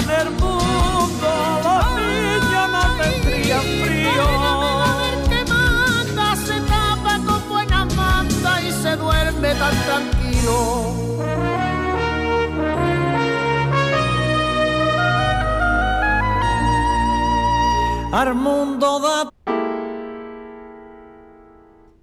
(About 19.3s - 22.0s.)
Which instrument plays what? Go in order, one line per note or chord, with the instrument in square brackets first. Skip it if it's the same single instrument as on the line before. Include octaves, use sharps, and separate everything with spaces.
[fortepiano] G#3 A#3 E4 G4 A4